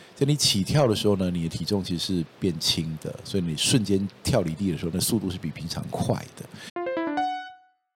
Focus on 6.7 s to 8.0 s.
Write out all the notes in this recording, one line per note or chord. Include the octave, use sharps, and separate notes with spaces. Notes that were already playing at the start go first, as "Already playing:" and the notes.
F4
C5
E4
D4
F#5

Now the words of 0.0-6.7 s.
在你起跳的时候呢，你的体重其实是变轻的，所以你瞬间跳离地的时候，那速度是比平常快的。